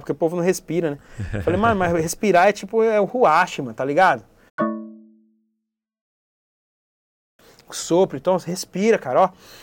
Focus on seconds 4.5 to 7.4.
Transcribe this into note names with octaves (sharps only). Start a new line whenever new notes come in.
A3 E4 D5 D#5 C#6 F#6